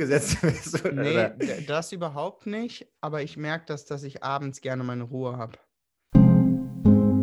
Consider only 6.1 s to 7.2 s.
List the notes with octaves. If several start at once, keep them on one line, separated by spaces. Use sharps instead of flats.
C3 F3 G#3 C4
G#2 G#3 C4